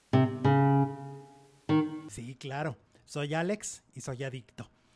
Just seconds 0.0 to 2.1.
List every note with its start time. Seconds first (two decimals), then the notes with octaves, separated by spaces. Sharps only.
0.13 C3
0.44 C#3
1.69 D#3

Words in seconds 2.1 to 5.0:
Sí, claro. Soy Alex y soy adicto.